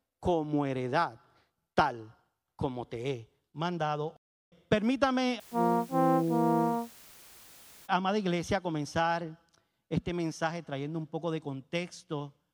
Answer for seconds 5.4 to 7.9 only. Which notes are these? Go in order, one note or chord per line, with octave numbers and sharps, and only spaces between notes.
F3 A#3
E3 C4
A#3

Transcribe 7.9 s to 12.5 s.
amada iglesia, comenzar este mensaje trayendo un poco de contexto